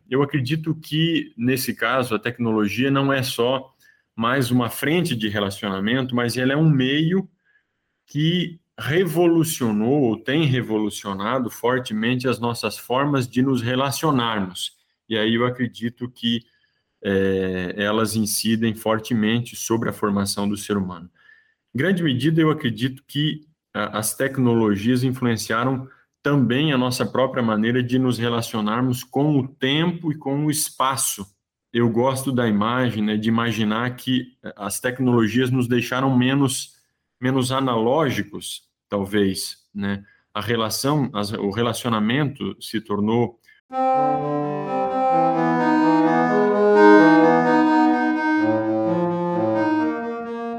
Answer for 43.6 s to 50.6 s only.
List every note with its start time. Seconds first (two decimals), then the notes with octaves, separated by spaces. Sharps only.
43.72 C4
43.95 D3
44.19 D3
44.42 G3
44.66 C4
44.88 C4
45.11 E3
45.35 B3
45.59 D#4
45.81 E3
46.05 B3
46.28 G#3
46.52 G#3
46.75 D#4
46.98 E3
47.22 B3
47.45 D#4
47.69 B3
47.92 D#4
48.15 D#4
48.38 A2
48.62 A2
48.85 F3
49.08 F3
49.32 A2
49.55 D#4
49.79 A#3
50.02 A#3
50.24 A#3